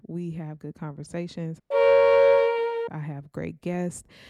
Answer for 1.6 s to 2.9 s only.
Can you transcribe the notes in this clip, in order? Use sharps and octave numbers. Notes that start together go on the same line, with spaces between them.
A#4 C#5